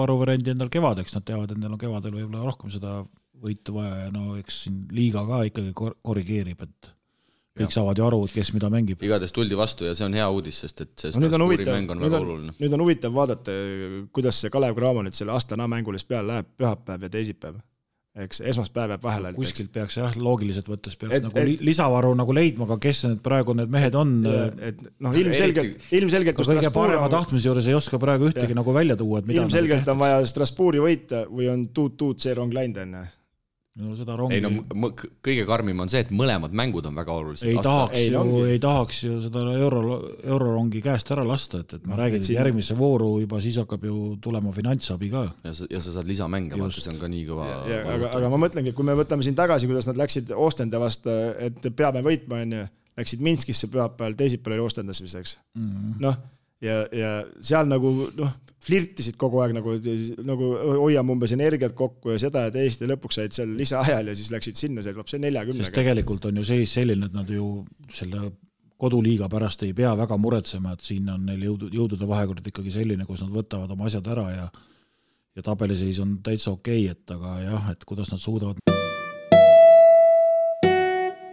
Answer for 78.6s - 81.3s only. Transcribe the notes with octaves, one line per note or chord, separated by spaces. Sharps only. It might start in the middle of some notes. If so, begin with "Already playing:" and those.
D5
E5
F#4